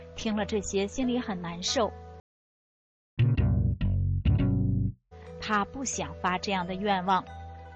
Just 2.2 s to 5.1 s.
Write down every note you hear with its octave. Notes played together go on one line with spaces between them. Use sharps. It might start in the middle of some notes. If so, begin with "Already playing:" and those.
A#2 C#3
C2 F#2 A#2
F#1
C#2 F#2 A2 D3
G1 B2 F#3 C#4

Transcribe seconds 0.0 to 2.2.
听了这些，心里很难受。